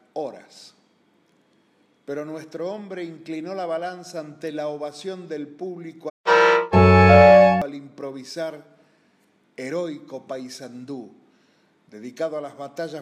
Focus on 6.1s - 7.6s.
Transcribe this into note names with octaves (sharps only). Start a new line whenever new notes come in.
F3 G3 E4 A#4
F#2 A4 C#5 G#5 A5
D5 F5